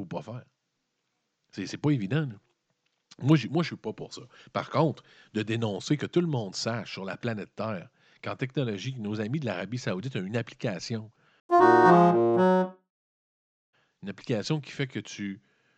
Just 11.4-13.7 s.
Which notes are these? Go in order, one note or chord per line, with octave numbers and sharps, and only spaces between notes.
F4
A#2 D#4 F#4
F3 G#3
A#2
F#3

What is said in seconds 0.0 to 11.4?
ou pas faire. C'est pas évident. Moi, je ne suis pas pour ça. Par contre, de dénoncer que tout le monde sache sur la planète Terre qu'en technologie, nos amis de l'Arabie Saoudite ont une application.